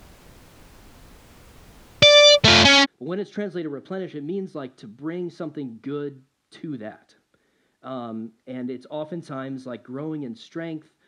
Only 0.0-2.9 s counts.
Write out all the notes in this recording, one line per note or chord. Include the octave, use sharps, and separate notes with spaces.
D5
A3 F4
C#4